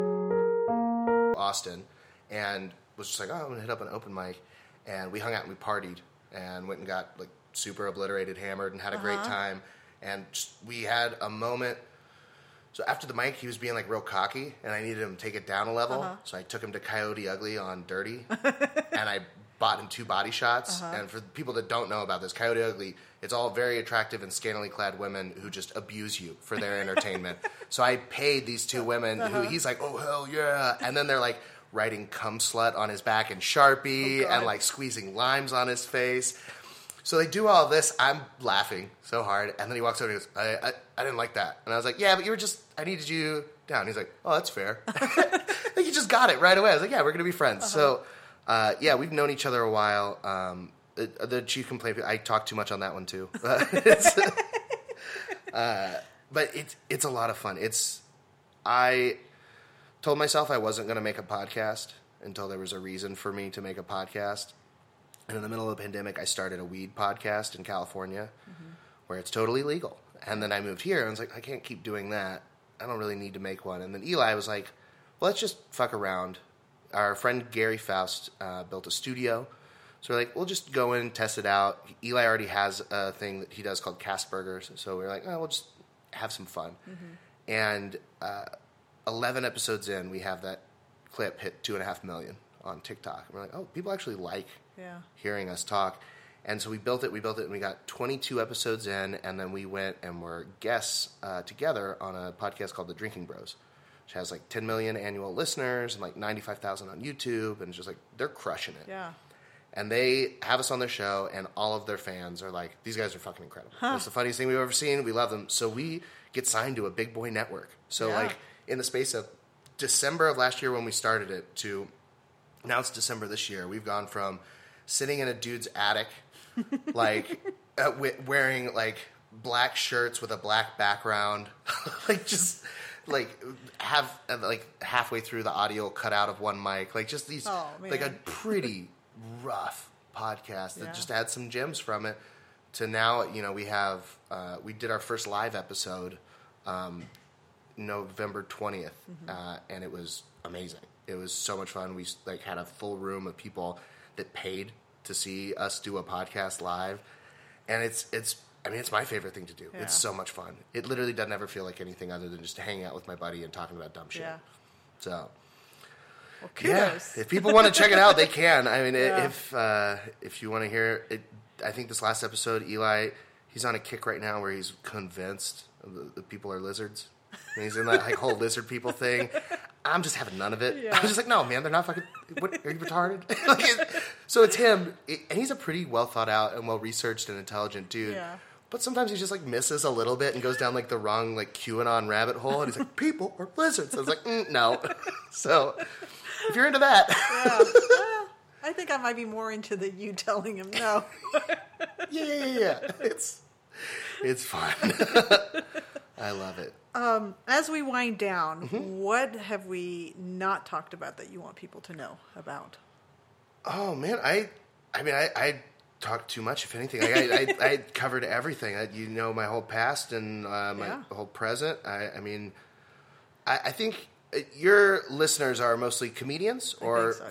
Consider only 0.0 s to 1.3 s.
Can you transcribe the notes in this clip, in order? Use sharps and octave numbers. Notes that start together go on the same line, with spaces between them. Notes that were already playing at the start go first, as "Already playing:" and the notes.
Already playing: F#3 G#4
A#4
A#3
A#4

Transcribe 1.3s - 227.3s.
Austin, and was just like, "Oh, I'm gonna hit up an open mic." And we hung out and we partied and went and got like super obliterated, hammered, and had a great Uh-huh. time. And just, we had a moment. So after the mic, he was being like real cocky, and I needed him to take it down a level. Uh-huh. So I took him to Coyote Ugly on Dirty, and I bought him two body shots. Uh-huh. And for people that don't know about this, Coyote Ugly, it's all very attractive and scantily clad women who just abuse you for their entertainment. so I paid these two women Uh-huh. who he's like, oh hell yeah, and then they're like writing "cum slut" on his back in Sharpie Oh, and like squeezing limes on his face. So they do all this. I'm laughing so hard, and then he walks over and he goes, I, I, "I didn't like that." And I was like, "Yeah, but you were just. I needed you down." He's like, "Oh, that's fair." like he just got it right away. I was like, "Yeah, we're gonna be friends." So, uh, yeah, we've known each other a while. Um, the, the chief complaint. I talk too much on that one too. Uh, but it's it's a lot of fun. It's I told myself I wasn't going to make a podcast until there was a reason for me to make a podcast. And in the middle of the pandemic, I started a weed podcast in California where it's totally legal. And then I moved here and I was like, I can't keep doing that. I don't really need to make one. And then Eli was like, well, let's just fuck around. Our friend Gary Faust uh, built a studio. So we're like, we'll just go in, test it out. Eli already has a thing that he does called Cast Burgers. So we are like, oh, we'll just have some fun. And uh, 11 episodes in, we have that clip hit two and a half million on TikTok. And we're like, oh, people actually like Yeah. hearing us talk. And so we built it, we built it, and we got 22 episodes in, and then we went and were guests uh, together on a podcast called The Drinking Bros, which has like 10 million annual listeners and like 95,000 on YouTube, and it's just like they're crushing it. Yeah. And they have us on their show, and all of their fans are like, these guys are fucking incredible. It's the funniest thing we've ever seen. We love them. So we get signed to a big boy network. So, Yeah. like, in the space of December of last year when we started it to now it's December this year, we've gone from sitting in a dude's attic, like, uh, wearing, like, black shirts with a black background, like, just. Like have uh, like halfway through the audio cut out of one mic, like just these Oh, like a pretty rough podcast that Yeah. just had some gems from it to now you know we have uh, we did our first live episode um, november 20th uh, and it was amazing it was so much fun we like had a full room of people that paid to see us do a podcast live and it's it's i mean it's my favorite thing to do Yeah. it's so much fun it literally doesn't ever feel like anything other than just hanging out with my buddy and talking about dumb shit Yeah. so Well, yeah, if people want to check it out, they can. I mean, Yeah. if uh, if you want to hear it, I think this last episode, Eli, he's on a kick right now where he's convinced the, the people are lizards. And he's in that like whole lizard people thing. I'm just having none of it. Yeah. I'm just like, no, man, they're not fucking. What are you retarded? like, it- so it's him, it- and he's a pretty well thought out and well researched and intelligent dude. Yeah. But sometimes he just like misses a little bit and goes down like the wrong like QAnon rabbit hole, and he's like, "People are lizards." I was like, mm, "No." so if you're into that, Yeah. Well, I think I might be more into the you telling him no. yeah, yeah, yeah, yeah. It's it's fun. I love it. As we wind down, Mm-hmm. what have we not talked about that you want people to know about? Oh man, I I mean I, I talked too much. If anything, like, I, I I covered everything. I, you know my whole past and uh, my Yeah. whole present. I, I mean, I, I think uh, your listeners are mostly comedians or so, yeah.